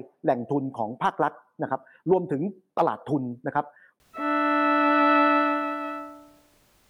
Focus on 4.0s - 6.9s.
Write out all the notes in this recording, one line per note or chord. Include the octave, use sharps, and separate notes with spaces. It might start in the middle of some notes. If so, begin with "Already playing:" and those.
D4 E5